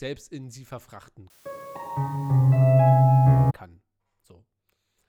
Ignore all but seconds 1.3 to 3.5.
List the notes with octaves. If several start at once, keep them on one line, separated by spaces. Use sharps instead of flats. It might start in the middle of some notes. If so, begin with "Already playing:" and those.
C#5
A#5
C#3
C3
E5
G#5
C#2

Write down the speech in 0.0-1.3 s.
selbst in sie verfrachten